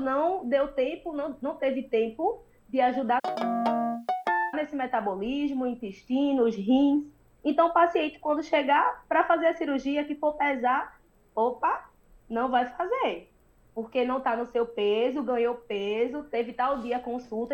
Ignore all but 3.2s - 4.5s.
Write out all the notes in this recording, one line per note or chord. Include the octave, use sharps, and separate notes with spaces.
D#3 F#4
F#3 A#3 E4
D#3 E5 A#5
F#5
F4 A5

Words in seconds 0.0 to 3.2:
não deu tempo, não, não teve tempo de ajudar